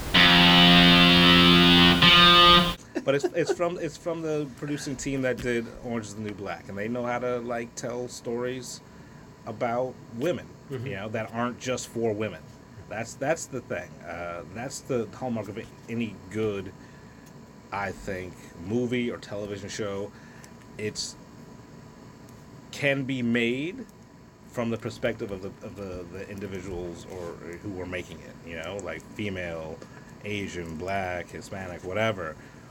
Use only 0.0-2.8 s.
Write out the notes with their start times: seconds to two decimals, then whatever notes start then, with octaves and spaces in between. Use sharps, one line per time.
0.16 F2
2.02 F3